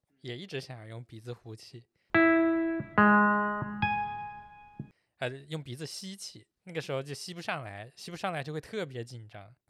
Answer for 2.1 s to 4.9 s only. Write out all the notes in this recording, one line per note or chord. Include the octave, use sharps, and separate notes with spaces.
E4
G#3
G#5